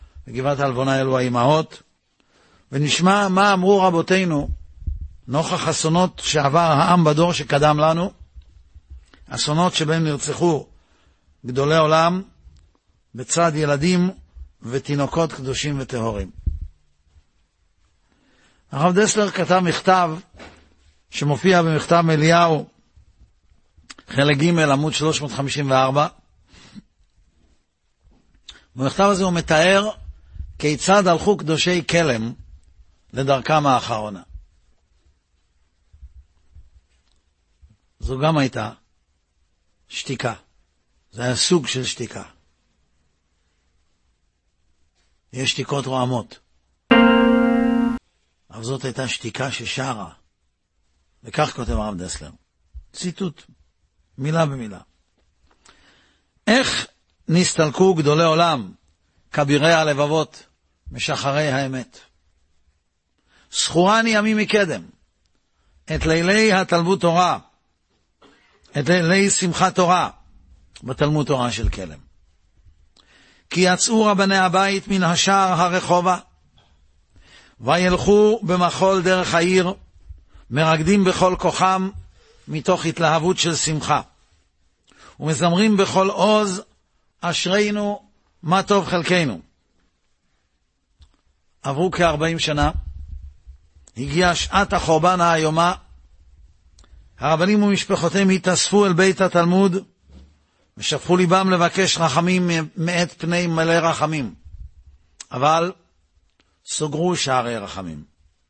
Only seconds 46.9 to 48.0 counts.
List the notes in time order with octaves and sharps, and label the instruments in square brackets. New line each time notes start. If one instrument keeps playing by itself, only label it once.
[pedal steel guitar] A#3 C4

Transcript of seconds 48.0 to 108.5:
אבל זאת הייתה שתיקה ששרה. וכך כותב הרב דסלר. ציטוט, מילה במילה. איך נסתלקו גדולי עולם, כבירי הלבבות, משחרי האמת? זכורני ימים מקדם, את לילי התלמוד תורה, את לילי שמחת תורה, בתלמוד תורה של כלם. כי יצאו רבני הבית מן השער הרחובה, וילכו במחול דרך העיר, מרקדים בכל כוחם, מתוך התלהבות של שמחה. ומזמרים בכל עוז, אשרינו, מה טוב חלקנו. עברו כארבעים שנה, הגיעה שעת החורבן האיומה, הרבנים ומשפחותיהם התאספו אל בית התלמוד, ושפכו ליבם לבקש רחמים מאת פני מלא רחמים. אבל סוגרו שערי רחמים,